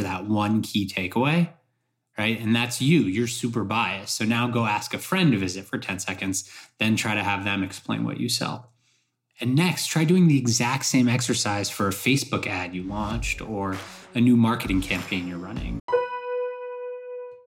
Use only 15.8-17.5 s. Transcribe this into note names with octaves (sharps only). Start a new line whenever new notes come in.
B4 B5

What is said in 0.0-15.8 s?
that one key takeaway? Right. And that's you. You're super biased. So now go ask a friend to visit for 10 seconds, then try to have them explain what you sell. And next, try doing the exact same exercise for a Facebook ad you launched, or a new marketing campaign you're running,